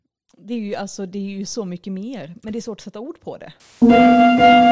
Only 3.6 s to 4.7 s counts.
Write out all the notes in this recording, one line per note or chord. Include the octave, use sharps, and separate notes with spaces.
A#3
B3 F5
B3 F5